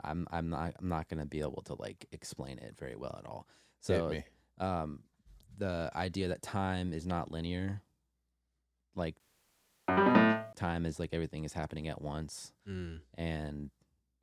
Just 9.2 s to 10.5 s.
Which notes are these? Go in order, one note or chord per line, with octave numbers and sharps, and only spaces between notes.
F#2
G3
B2
A2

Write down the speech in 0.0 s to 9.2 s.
i'm i'm not i'm not going to be able to like explain it very well at all so um the idea that time is not linear like